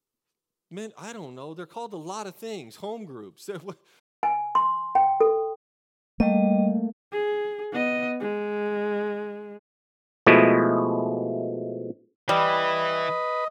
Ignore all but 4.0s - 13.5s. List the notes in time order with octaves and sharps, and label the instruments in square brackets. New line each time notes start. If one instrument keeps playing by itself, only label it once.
[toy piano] G#5
C6
G5
A4
[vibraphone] G3 D#5 [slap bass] A3 A#3
[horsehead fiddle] G#4
B3 D#5
G#3
[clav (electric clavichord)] B2 F3 G#3 A3 E4
[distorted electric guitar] E3 [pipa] G3 [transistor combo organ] B4 [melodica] D#5